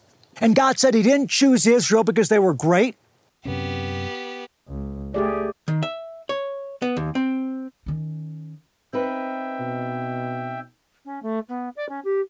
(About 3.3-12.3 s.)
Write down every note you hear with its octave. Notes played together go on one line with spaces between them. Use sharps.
F#2 C3 B3 C#4 G4
C#2
A3 G4 G#4 D5
D#3
E5
C#5
B3
D#2
C4
D#3 C#4
C4 D#4 B4 E5 G5
B2
C#4
A3
B3
D5
C#4
G4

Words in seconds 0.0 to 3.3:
And God said He didn't choose Israel because they were great.